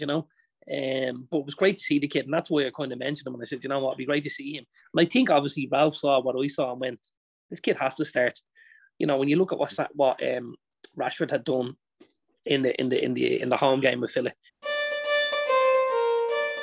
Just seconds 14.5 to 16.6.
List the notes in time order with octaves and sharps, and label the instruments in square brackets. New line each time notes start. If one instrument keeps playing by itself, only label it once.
[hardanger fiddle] D5
D5
C5
A#4
D5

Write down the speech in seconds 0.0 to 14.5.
You know, um, but it was great to see the kid, and that's why I kind of mentioned him. And I said, you know what, it'd be great to see him. And I think obviously Ralf saw what I saw and went, this kid has to start. You know, when you look at what what um, Rashford had done in the in the in the in the home game with Villa